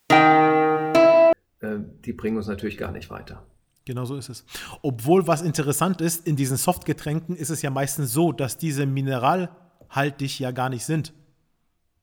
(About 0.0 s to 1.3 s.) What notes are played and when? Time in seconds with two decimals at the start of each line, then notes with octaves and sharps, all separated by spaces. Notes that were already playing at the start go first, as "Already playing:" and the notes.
0.10 D#3 G5
0.95 E4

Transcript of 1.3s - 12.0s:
äh, die bringen uns natürlich gar nicht weiter. Genau so ist es. Obwohl, was interessant ist, in diesen Softgetränken ist es ja meistens so, dass diese mineralhaltig ja gar nicht sind.